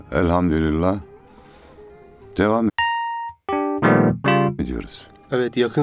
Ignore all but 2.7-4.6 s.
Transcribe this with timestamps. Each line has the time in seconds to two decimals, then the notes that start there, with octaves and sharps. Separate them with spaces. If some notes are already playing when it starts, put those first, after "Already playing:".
2.78 A#5
3.49 D4 G4
3.82 A#2 D#3 F3 G3 A3 B3
4.24 C#3 G3 F4